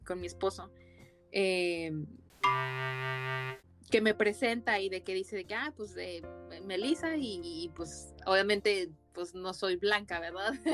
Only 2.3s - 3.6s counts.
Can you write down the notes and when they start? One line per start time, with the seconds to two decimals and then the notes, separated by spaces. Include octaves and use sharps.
2.44 C3 B5 D6 C7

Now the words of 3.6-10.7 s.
que me presenta y de que dice de que, ah, pues de Melissa y, pues obviamente pues no soy blanca, ¿verdad?